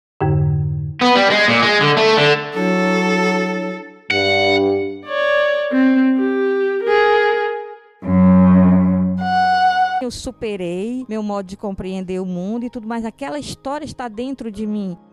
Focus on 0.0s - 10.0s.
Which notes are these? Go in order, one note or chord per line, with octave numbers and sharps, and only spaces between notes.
F2 G#2 D3
B3
G3
G#3
A#2
G#3
D3
A3
D3
F#3 D4 E4 A4 C#5
G2 F#5
C#5 D5
C4
G4
G#4 A#4
F#2
F#5